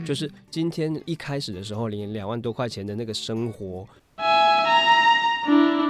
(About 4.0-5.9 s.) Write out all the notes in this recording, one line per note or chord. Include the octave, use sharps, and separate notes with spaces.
E5 G#5
A#5
D4 E4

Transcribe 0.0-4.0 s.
就是今天一开始的时候，连两万多块钱的那个生活，